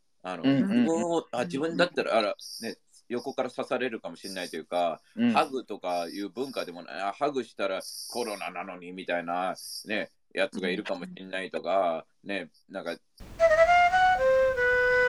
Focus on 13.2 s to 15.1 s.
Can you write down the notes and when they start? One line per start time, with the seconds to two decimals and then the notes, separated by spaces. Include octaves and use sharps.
13.40 E5
13.49 D#5
13.57 E5
13.66 F5
13.91 F#5
14.18 C5
14.56 B4